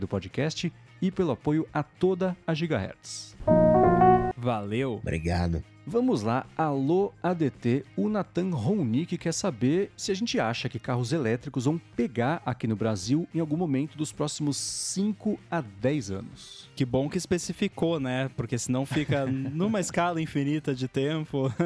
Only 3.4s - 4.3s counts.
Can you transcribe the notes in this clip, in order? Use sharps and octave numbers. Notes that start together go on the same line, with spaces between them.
A#2 F3 D#4
F#4
A#2 F3 F4
F#4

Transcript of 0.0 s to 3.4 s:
do podcast e pelo apoio a toda a Gigahertz.